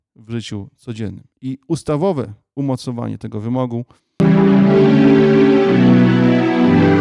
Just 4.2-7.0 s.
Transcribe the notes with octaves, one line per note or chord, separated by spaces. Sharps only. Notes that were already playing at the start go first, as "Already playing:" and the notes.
Already playing: C#3 E3 G3
D3 A3 C#4 G4
B2 F#3 B3 E4
G2 E3 A3 D4 G4